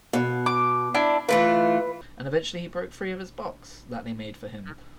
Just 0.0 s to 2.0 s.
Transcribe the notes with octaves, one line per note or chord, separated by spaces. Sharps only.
B2
D6
D4 E4
E3 A3 F4 B4